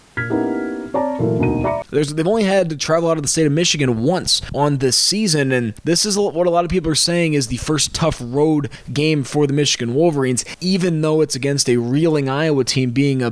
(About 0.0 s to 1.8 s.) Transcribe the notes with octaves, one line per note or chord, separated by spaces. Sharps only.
A#2 F6 G#6 B6
A#3 B3 C#4 D#4 E4 G4
C4 C#5 D5 A5 A#5
A#2 E3 F#3 A3 E4 A#4
E1 D2 B2 A#3 D#4 D#7
D5 E5 A#5 B5 D6 C#7